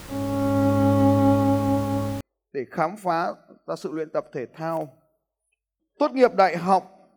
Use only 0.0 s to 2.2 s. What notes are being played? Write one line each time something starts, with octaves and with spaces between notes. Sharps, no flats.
G#2 C#4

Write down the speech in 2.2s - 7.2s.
để khám phá ra sự luyện tập thể thao. Tốt nghiệp đại học